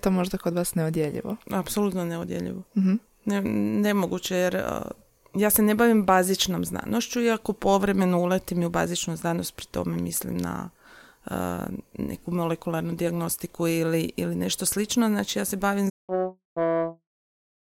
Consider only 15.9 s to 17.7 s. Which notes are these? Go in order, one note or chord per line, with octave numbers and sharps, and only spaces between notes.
F#3
E3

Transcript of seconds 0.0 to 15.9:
to možda kod vas neodjeljivo? Apsolutno neodjeljivo. Mhm. Ne, nemoguće jer ja se ne bavim bazičnom znanošću, iako povremeno uletim i u bazičnu znanost, pri tome mislim na neku molekularnu dijagnostiku ili, ili nešto slično. Znači ja se bavim